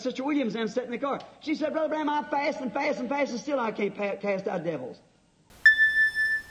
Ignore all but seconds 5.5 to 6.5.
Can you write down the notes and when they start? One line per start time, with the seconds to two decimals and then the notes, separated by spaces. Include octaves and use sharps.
5.66 A6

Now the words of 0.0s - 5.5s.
Sister Williams, and sitting in the car." She said, "Brother Branham, I fast and fast and fast, and still I can't pa- cast out devils."